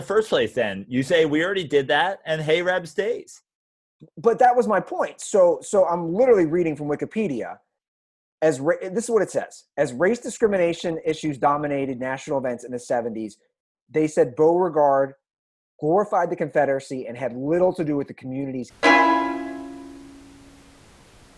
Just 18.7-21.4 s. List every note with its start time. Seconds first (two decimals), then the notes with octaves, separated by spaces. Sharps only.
18.83 C#4 E4 F4 G#5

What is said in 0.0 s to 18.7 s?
first place. Then you say we already did that, and hey, Reb stays. But that was my point. So, so I'm literally reading from Wikipedia. As ra- this is what it says: as race discrimination issues dominated national events in the 70s, they said Beauregard glorified the Confederacy and had little to do with the community's